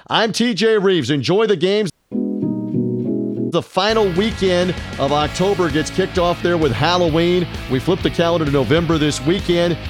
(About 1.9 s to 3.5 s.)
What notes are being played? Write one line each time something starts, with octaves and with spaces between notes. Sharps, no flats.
G#3 B3 D4 F#4
B2 G3 A#3 D#4
B2 G3 A#3 D#4
B2 G#3 C#4 E4 G#4
B2 G#3 C#4 E4 G#4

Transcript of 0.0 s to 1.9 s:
I'm TJ Reeves. Enjoy the games.